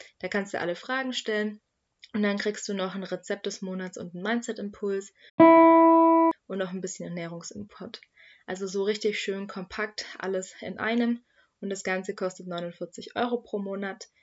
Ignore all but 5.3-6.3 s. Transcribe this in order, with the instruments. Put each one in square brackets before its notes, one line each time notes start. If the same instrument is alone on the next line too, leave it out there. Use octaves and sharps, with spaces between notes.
[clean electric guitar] E4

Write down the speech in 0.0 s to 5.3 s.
Da kannst du alle Fragen stellen und dann kriegst du noch ein Rezept des Monats und einen Mindset-Impuls